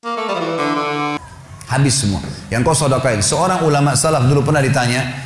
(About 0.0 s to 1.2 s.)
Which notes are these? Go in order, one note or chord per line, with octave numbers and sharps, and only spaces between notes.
A#3
A3
G3
F3
E3
D3
D3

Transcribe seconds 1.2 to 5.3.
Habis semua. Yang kau sodakain. Seorang ulama salaf dulu pernah ditanya,